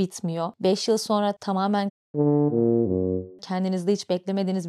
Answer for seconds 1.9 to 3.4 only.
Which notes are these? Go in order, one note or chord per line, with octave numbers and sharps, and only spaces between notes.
D3
A#2
F#2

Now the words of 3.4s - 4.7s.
kendinizde hiç beklemediğiniz